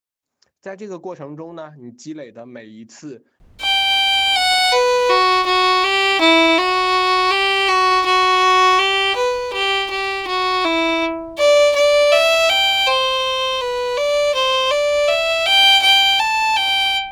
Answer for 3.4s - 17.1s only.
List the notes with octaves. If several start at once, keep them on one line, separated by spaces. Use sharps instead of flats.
G5
F#5
B4
F#4
F#4
G4
E4
F#4
G4
F#4
F#4
G4
B4
G4
G4
F#4
E4
D5
D5
E5
G5
C5
B4
D5
C5
D5
E5
G5
G5
A5
G5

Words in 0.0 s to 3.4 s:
在这个过程中呢，你积累的每一次。